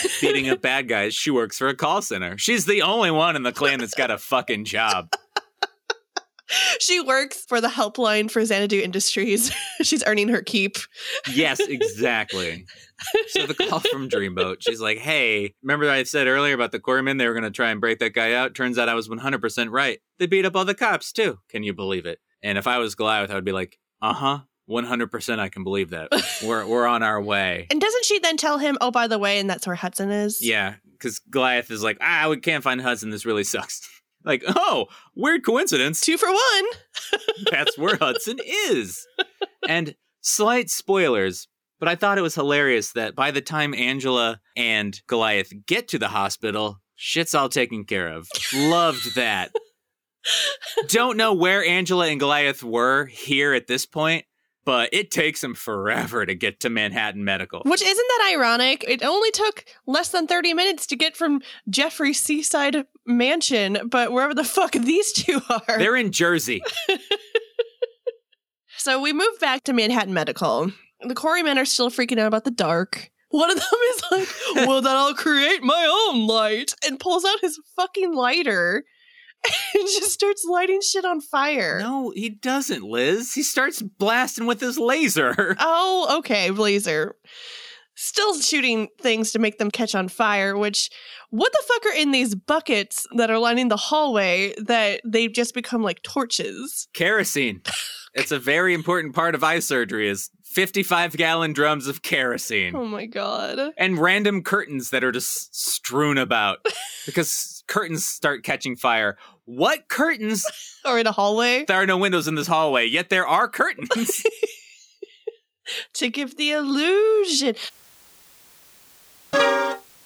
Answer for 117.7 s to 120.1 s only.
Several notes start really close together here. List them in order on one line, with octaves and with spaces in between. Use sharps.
C4 G4 A#4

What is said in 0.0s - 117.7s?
beating up bad guys, she works for a call center. She's the only one in the clan that's got a fucking job. She works for the helpline for Xanatos Industries. she's earning her keep. Yes, exactly. So the call from Dreamboat, she's like, hey, remember I said earlier about the Quarrymen? They were going to try and break that guy out. Turns out I was 100% right. They beat up all the cops too. Can you believe it? And if I was Goliath, I would be like, uh huh. 100% I can believe that. We're, we're on our way. And doesn't she then tell him, oh, by the way, and that's where Hudson is? Yeah, because Goliath is like, ah, we can't find Hudson. This really sucks. Like, oh, weird coincidence. Two for one. That's where Hudson is. And slight spoilers, but I thought it was hilarious that by the time Angela and Goliath get to the hospital, shit's all taken care of. Loved that. Don't know where Angela and Goliath were here at this point, but it takes them forever to get to Manhattan Medical. Which isn't that ironic? It only took less than 30 minutes to get from Jeffrey's seaside mansion, but wherever the fuck these two are. They're in Jersey. So we move back to Manhattan Medical. The Quarrymen are still freaking out about the dark. One of them is like, well, then I'll create my own light and pulls out his fucking lighter and just starts lighting shit on fire. No, he doesn't, Liz. He starts blasting with his laser. Oh, okay, Blazer. Still shooting things to make them catch on fire, which, what the fuck are in these buckets that are lining the hallway that they've just become like torches? kerosene. It's a very important part of eye surgery is 55 gallon drums of kerosene. Oh my god. And random curtains that are just strewn about because curtains start catching fire. What curtains? are in a hallway There are no windows in this hallway, yet there are curtains. to give the illusion.